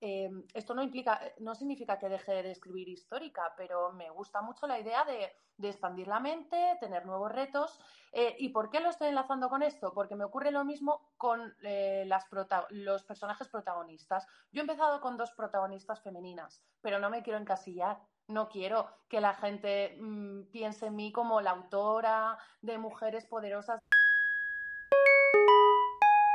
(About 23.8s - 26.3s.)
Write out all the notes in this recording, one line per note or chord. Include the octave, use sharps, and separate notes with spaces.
G#6
C#5
C#7
G#4
B5
G#5